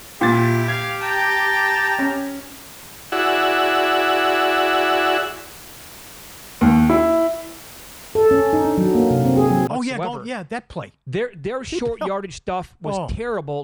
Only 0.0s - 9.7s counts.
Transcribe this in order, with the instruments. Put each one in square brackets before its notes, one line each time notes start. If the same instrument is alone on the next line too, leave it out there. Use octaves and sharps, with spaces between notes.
[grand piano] A#2 A6 [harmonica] E4 [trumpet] G4
[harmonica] F5 [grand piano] G#6
[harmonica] G5 A5 A#5
[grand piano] C#4
[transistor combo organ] E4 F#4 G#4 D5 F#5 E6
[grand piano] D#2
E4
[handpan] A4
C#4
D#4
D4
F#3
A#3
C3
C4
G#4
F#3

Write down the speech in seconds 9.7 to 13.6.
whatsoever. Oh yeah, go, yeah, that play. Their their short yardage stuff was Oh. terrible.